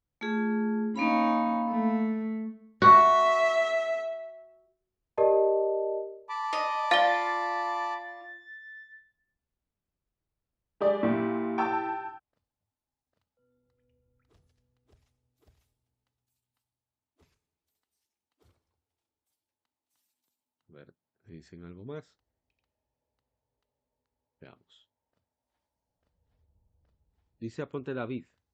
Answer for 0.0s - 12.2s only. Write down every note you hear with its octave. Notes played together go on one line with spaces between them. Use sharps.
A3 F4 G#4
A#3 C#4 D#4 F5 B5
A3
F#4 E5
G4 A#4 D5 D#5 A5
A5 B5 D6
D#5
F4 D5 F5 A6 G7
G#3 G4 D5
A#2 E4 G4
G5 A5 E6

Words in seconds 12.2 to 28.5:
A ver, dicen algo más. Veamos. Dice Aponte David.